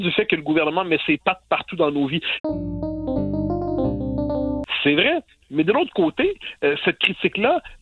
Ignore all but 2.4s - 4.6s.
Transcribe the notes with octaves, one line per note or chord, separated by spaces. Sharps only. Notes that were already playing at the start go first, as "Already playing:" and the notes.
D#4
A1 G2 F3 D4
D#4
C4
G1 G2 D3 G3 D4
D#4
F4
F4
D#4
C4
C2 A#2 G3 D4
C4
D4
D4
C4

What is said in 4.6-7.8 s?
C'est vrai, mais de l'autre côté, euh, cette critique-là